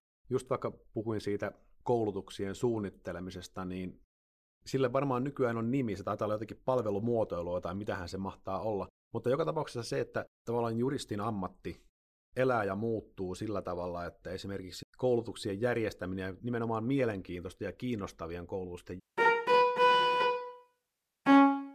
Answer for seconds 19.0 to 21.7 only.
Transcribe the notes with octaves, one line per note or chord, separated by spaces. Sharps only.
A#4
B4
B4
C#4